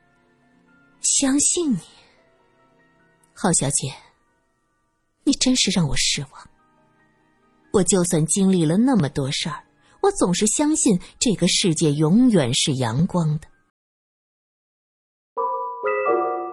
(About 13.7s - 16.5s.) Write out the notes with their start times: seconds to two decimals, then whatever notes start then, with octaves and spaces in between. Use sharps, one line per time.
15.37 A#4 C5 B5 D6
15.83 G#4 C5 D#6 F6 B6 E7
16.06 F4 F#4 A#4 D5 F#5 D6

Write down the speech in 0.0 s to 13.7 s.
相信你，郝小姐。真是让我失望。我就算经历了那么多事儿，我总是相信这个世界永远是阳光的，